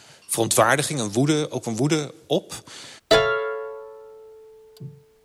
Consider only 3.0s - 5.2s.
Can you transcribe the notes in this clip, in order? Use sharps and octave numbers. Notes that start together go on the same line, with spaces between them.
A4 C#5 E5 F5 G#5 B5 F6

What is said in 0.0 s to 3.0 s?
verontwaardiging, een woede, ook een woede op.